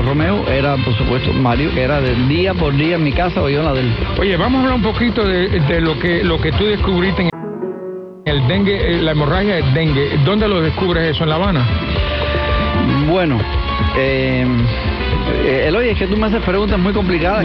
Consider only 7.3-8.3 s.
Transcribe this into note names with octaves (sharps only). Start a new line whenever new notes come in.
E3
G#3
A#2
F#3